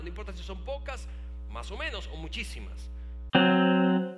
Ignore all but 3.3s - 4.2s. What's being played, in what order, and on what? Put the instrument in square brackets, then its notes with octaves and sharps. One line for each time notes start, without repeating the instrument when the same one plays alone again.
[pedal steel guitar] F#3 C4